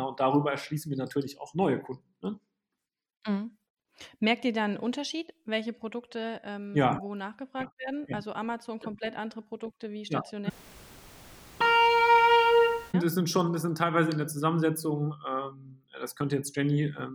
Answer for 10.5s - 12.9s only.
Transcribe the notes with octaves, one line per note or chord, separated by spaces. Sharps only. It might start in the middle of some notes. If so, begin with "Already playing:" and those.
A#4